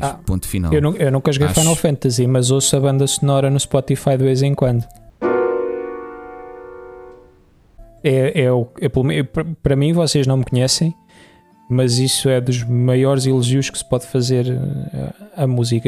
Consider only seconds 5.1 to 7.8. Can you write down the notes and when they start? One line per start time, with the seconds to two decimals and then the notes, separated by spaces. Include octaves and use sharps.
5.22 B3 D4 F4 F#4 A#4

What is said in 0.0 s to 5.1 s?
Ah, ponto final. Eu, não, eu nunca joguei Acho... Final Fantasy, mas ouço a banda sonora no Spotify de vez em quando.